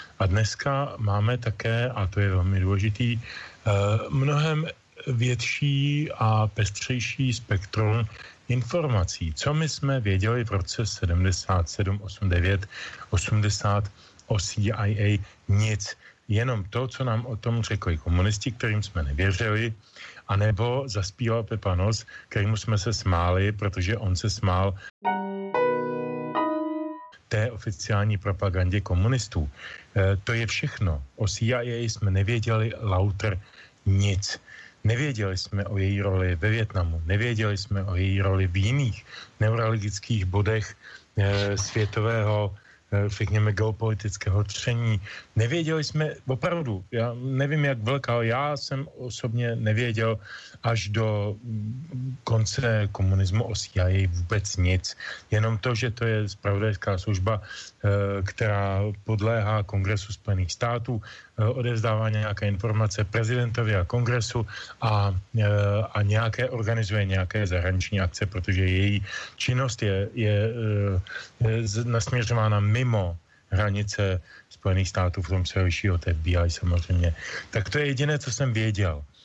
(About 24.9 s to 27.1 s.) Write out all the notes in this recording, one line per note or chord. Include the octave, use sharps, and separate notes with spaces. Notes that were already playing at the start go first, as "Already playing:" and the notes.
G3 F#5 A#5
B2 D#3 B4
D#4 E4 D#5 B5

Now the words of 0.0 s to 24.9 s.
a dneska máme také, a to je velmi důležitý, e, mnohem větší a pestřejší spektrum informací. Co my jsme věděli v roce 77, 89, 80, o CIA nic, jenom to, co nám o tom řekli komunisti, kterým jsme nevěřili, anebo zaspíval Pepanos, kterýmu jsme se smáli, protože on se smál